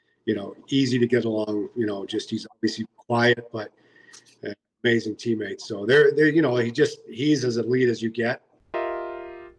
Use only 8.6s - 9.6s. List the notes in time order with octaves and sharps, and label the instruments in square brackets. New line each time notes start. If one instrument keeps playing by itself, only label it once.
[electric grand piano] F4 G4 A#4 D#5 E5